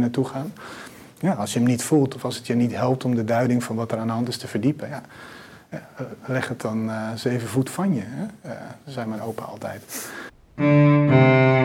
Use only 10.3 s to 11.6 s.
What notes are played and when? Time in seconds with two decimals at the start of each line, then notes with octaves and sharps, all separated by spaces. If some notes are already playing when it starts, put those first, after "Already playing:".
10.59 D3
11.08 C3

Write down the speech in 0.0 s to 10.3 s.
naartoe gaan. Ja, als je hem niet voelt of als het je niet helpt om de duiding van wat er aan de hand is te verdiepen, ja, eh, leg het dan zeven voet van je. Hè? Uh, zijn mijn opa altijd.